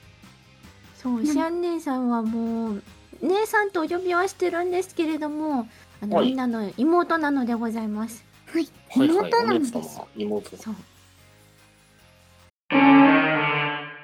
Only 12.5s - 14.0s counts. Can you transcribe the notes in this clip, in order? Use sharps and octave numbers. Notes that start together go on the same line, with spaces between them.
D3 C#4
D#3
D3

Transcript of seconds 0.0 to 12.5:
そう、シアン姉さんはもう、姉さんとお呼びはしてるんですけれども、あの、はい、みんなの妹なのでございます。はい、妹なんです。妹。そう。